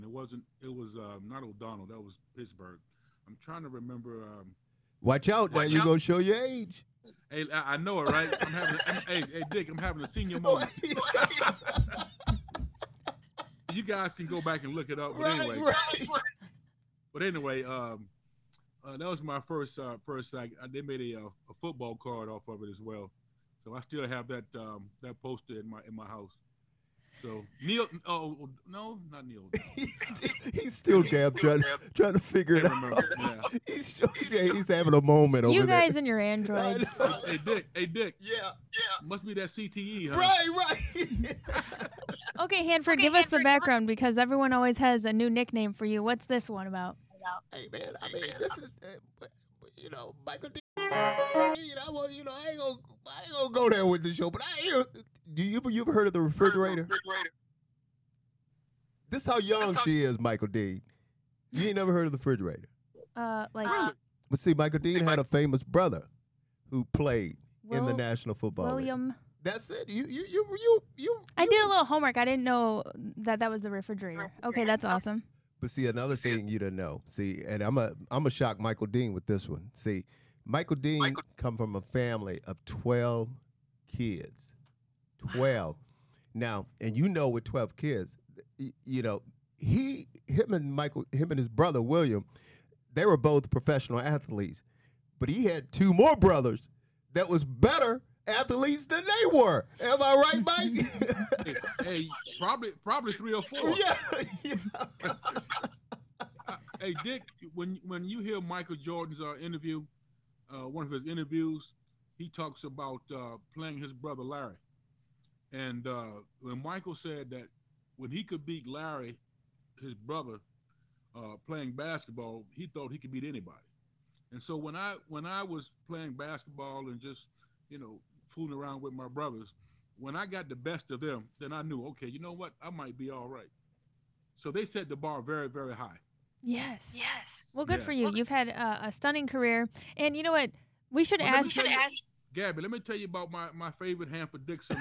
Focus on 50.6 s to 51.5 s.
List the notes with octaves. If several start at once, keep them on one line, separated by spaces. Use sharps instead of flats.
G4
C#3 G#3
C#5
D#4 F4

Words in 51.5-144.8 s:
You know, well, you know, I ain't gonna, I ain't gonna go there with the show, but I hear. Do you you ever heard of the refrigerator? refrigerator? This is how young she is, Michael D. You ain't never heard of the refrigerator. Uh, like Really? But see, Michael Dean had a famous brother who played in the National Football League. William. That's it. You you you you you. I did a little homework. I didn't know that that was the refrigerator. Okay, that's awesome. But see, another thing you didn't know. See, and I'm a I'm a shock Michael Dean with this one. See, Michael Dean come from a family of twelve kids. Twelve. Now, and you know with twelve kids, y- you know he him and Michael him and his brother William, they were both professional athletes, but he had two more brothers that was better athletes than they were. Am I right, Mike? hey, hey, probably probably three or four. yeah. yeah. Uh, hey Dick, when when you hear Michael Jordan's uh, interview, uh, one of his interviews, he talks about uh, playing his brother Larry, and uh, when Michael said that when he could beat Larry, his brother, uh, playing basketball, he thought he could beat anybody. And so when I when I was playing basketball and just you know fooling around with my brothers, when I got the best of them, then I knew okay, you know what, I might be all right. So they set the bar very very high. Yes. Yes. Well, good for you. You've had uh, a stunning career, and you know what? We should Well, ask. tell you- ask- Gabby, let me tell you about my, my favorite Hanford Dixon.